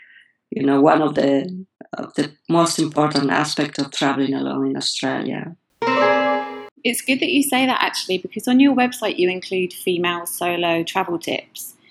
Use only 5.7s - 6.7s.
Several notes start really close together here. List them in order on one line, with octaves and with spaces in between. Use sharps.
A#4 C4 B4 D5 G#4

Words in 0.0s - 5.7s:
you know, one of the of the most important aspects of traveling alone in Australia.